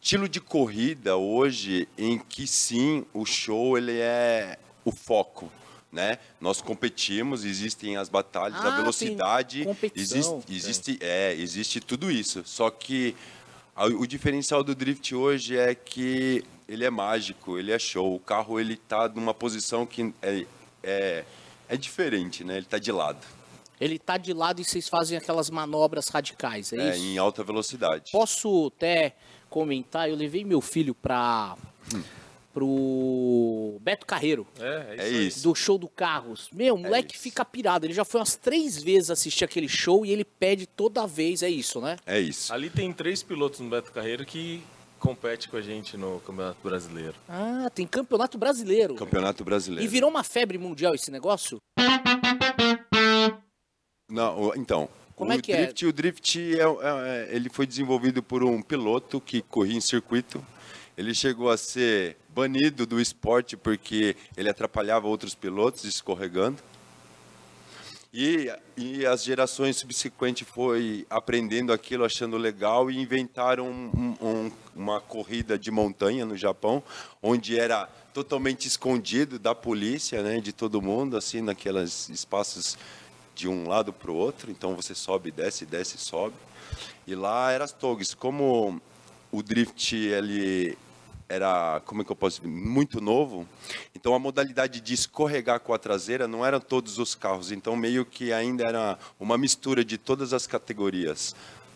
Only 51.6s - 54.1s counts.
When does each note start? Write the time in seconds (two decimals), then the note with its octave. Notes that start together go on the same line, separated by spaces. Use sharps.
51.79 B3
51.89 C4
52.06 B3
52.24 B3
52.41 C4
52.59 A#3
52.93 A3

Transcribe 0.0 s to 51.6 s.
estilo de corrida hoje em que sim, o show ele é o foco. Né? Nós competimos, existem as batalhas, Ah, a velocidade, existe, existe, é, existe tudo isso. Só que o diferencial do drift hoje é que ele é mágico, ele é show. O carro ele tá numa posição que é, é, é diferente, né? Ele tá de lado, Ele tá de lado e vocês fazem aquelas manobras radicais, é, é, isso? em alta velocidade. Posso até comentar? Eu levei meu filho pra. pro Beto Carreiro. É, É isso. Do show do Carros. Meu, o moleque isso. fica pirado. Ele já foi umas três vezes assistir aquele show e ele pede toda vez, é isso, né? É isso. Ali tem três pilotos no Beto Carreiro que compete com a gente no Campeonato Brasileiro. Ah, tem campeonato brasileiro. Campeonato Brasileiro. E virou uma febre mundial esse negócio?